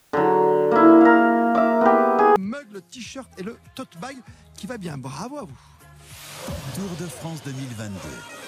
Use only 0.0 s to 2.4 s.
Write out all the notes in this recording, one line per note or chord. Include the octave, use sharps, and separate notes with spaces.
D3 F#3
A#3 E4
A#4 F5
E5 D6
B3 G4
G#4